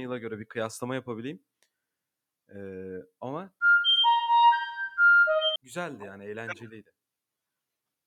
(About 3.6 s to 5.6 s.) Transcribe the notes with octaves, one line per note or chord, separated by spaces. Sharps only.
F6
G7
A#5
A#5
G6
F6
D#5
G7